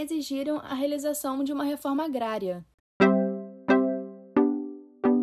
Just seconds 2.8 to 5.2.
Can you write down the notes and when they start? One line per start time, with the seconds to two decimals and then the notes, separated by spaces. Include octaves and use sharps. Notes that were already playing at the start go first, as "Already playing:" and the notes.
3.00 G3 C4 G4 C5 E5
3.68 G3 C4 G4 C5 E5
4.36 B3 D4 G4
5.04 B3 D4 G4